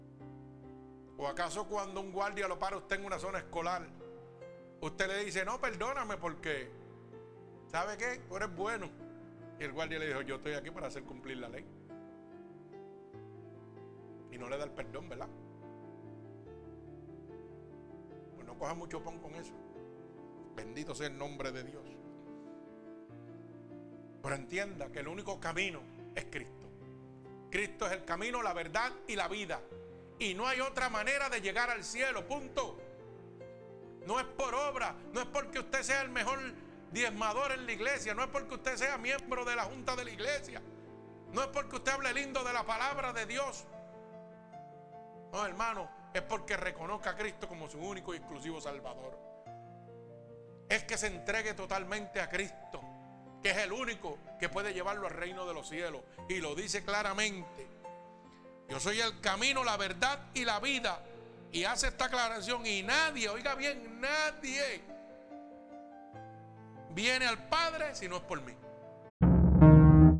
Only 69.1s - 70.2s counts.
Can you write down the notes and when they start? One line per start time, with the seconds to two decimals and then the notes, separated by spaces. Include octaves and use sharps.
69.22 D1 C2 F3
69.61 D#3
69.97 D#2 E3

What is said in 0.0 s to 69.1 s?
¿O acaso cuando un guardia lo para usted en una zona escolar, usted le dice, no, perdóname porque, ¿sabe qué? Tú eres bueno. Y el guardia le dijo, yo estoy aquí para hacer cumplir la ley. Y no le da el perdón, ¿verdad? Pues no coja mucho pon con eso. Bendito sea el nombre de Dios. Pero entienda que el único camino es Cristo. Cristo es el camino, la verdad y la vida. Y no hay otra manera de llegar al cielo, punto. No es por obra, no es porque usted sea el mejor diezmador en la iglesia, no es porque usted sea miembro de la junta de la iglesia, no es porque usted hable lindo de la palabra de Dios. No, hermano, es porque reconozca a Cristo como su único y exclusivo Salvador. Es que se entregue totalmente a Cristo que es el único que puede llevarlo al reino de los cielos. Y lo dice claramente. Yo soy el camino, la verdad y la vida. Y hace esta aclaración y nadie, oiga bien, nadie viene al Padre si no es por mí.